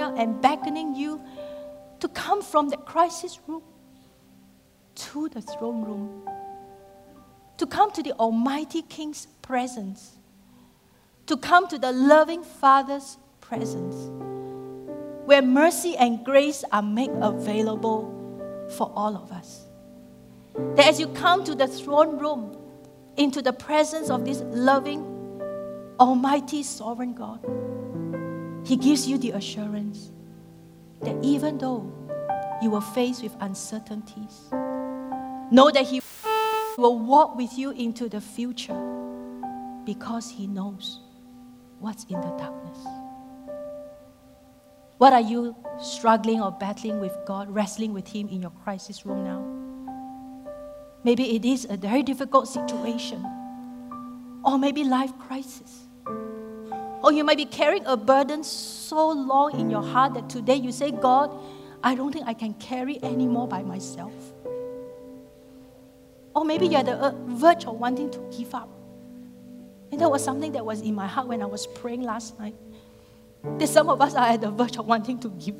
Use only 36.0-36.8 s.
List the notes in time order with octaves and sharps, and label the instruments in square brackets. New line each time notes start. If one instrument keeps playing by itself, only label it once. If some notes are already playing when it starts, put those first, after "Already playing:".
[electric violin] A4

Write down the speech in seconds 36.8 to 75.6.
will walk with you into the future because He knows what's in the darkness. What are you struggling or battling with God, wrestling with Him in your crisis room now? Maybe it is a very difficult situation, or maybe life crisis. Or you might be carrying a burden so long in your heart that today you say, God, I don't think I can carry anymore by myself. Or maybe you're at the uh, verge of wanting to give up. And that was something that was in my heart when I was praying last night. That some of us are at the verge of wanting to give